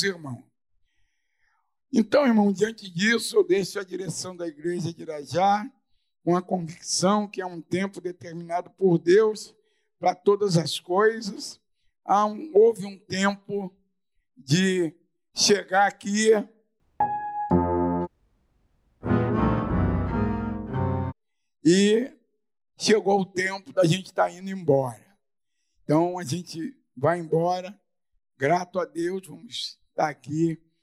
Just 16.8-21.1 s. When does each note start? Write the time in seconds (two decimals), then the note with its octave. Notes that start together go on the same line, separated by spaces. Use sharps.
17.00 G#5
17.51 F2
19.03 E2 G2 A#2 G#3 B3
19.34 C2 A#2 D3 D#3 F3 A3
19.66 F1 B1 F#2 B2 E3
20.10 G#2 A#3
20.68 F#2 C3 G3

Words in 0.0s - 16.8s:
irmãos. Então, irmão, diante disso, eu deixo a direção da igreja de Irajá com a convicção que é um tempo determinado por Deus para todas as coisas. Um, houve um tempo de chegar aqui